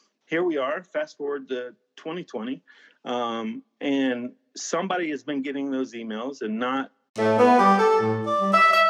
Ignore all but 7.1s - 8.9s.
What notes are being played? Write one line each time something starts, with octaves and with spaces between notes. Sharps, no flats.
A2 A3
B3
G3 G4
A4
A2
D5
G3
E5
E5